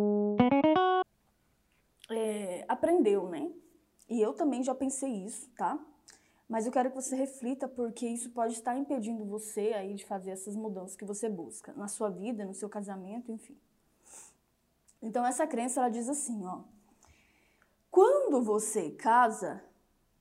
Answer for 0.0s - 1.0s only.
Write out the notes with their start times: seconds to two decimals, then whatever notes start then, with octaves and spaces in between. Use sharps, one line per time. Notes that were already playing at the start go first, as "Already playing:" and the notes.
Already playing: G#3
0.40 B3
0.51 C#4
0.64 D#4
0.76 F#4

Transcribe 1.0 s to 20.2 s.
é, aprendeu, né? E eu também já pensei isso, tá? Mas eu quero que você reflita, porque isso pode estar impedindo você aí de fazer essas mudanças que você busca na sua vida, no seu casamento, enfim. Então essa crença ela diz assim, ó: quando você casa,